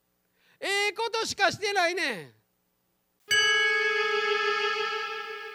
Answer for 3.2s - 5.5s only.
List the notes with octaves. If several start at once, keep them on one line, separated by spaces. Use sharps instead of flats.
G#4 A4 G#6 C#7 F#7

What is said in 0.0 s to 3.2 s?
ええことしかしてないねん。